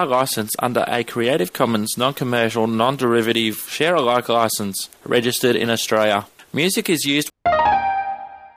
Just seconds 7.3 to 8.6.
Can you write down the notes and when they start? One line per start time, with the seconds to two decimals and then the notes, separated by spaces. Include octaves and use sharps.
7.46 F5
7.52 D#5
7.59 A#5
7.65 G#5
7.72 G5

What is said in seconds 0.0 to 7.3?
licensed under a Creative Commons non-commercial, non-derivative, share-alike license, registered in Australia. Music is used